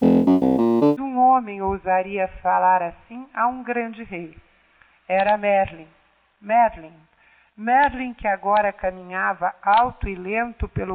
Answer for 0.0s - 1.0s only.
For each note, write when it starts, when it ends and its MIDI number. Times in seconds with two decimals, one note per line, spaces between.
0.01 0.20 29
0.26 0.35 42
0.41 0.53 36
0.58 0.78 46
0.81 0.90 50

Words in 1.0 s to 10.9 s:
um homem ousaria falar assim a um grande rei era Merlin. Merlin. Merlin que agora caminhava alto e lento pelo